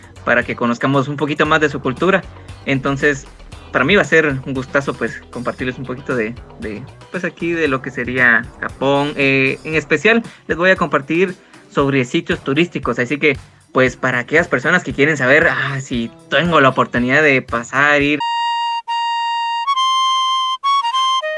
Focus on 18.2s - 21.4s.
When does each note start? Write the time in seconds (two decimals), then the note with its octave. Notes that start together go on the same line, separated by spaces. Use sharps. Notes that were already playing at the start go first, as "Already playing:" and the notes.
Already playing: A#5
18.88 A#5
19.66 C#6
19.75 C6
20.63 C#6
20.83 A#5
20.93 C6
21.22 D#5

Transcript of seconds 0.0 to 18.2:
para que conozcamos un poquito más de su cultura. Entonces, para mí va a ser un gustazo pues compartirles un poquito de, pues aquí de lo que sería Japón. Eh, en especial les voy a compartir sobre sitios turísticos, así que pues para aquellas personas que quieren saber ah, si tengo la oportunidad de pasar, ir